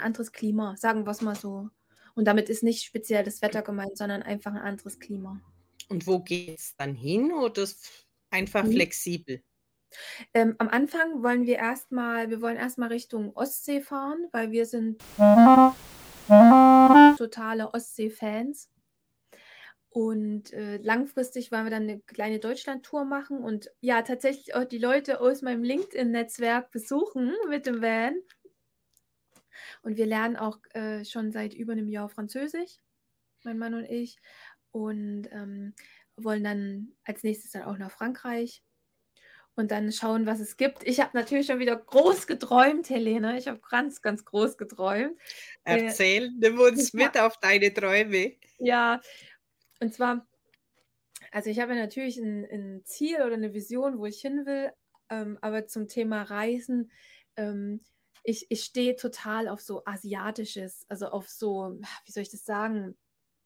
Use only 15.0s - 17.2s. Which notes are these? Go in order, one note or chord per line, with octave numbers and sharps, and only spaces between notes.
G#3
A#3
C4
C4
G#3
A#3
C4
C4
D4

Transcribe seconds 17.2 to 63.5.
totale Ostsee-Fans. Und äh, langfristig wollen wir dann eine kleine Deutschland-Tour machen und ja, tatsächlich auch die Leute aus meinem LinkedIn-Netzwerk besuchen mit dem Van. Und wir lernen auch äh, schon seit über einem Jahr Französisch, mein Mann und ich. Und ähm, wollen dann als nächstes dann auch nach Frankreich und dann schauen, was es gibt. Ich habe natürlich schon wieder groß geträumt, Helene. Ich habe ganz, ganz groß geträumt. Erzähl, nimm uns ja. mit auf deine Träume. Ja, und zwar, also ich habe natürlich ein, ein, Ziel oder eine Vision, wo ich hin will, ähm, aber zum Thema Reisen ähm, ich, ich stehe total auf so asiatisches, also auf so, wie soll ich das sagen,